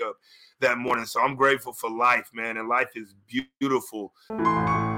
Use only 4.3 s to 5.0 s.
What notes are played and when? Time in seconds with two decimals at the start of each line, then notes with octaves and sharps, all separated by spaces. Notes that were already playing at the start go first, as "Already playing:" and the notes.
Already playing: A3
4.39 E3
4.45 C6
4.56 A1
4.67 C#6
4.73 A2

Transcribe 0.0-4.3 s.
up that morning. So I'm grateful for life, man. And life is beautiful,